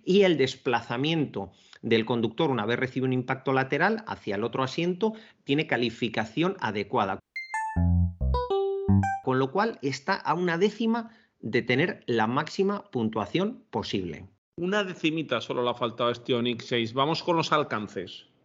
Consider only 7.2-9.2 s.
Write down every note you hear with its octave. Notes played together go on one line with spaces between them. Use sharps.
C7
A5
F2
C2
B4
G4
G2
G5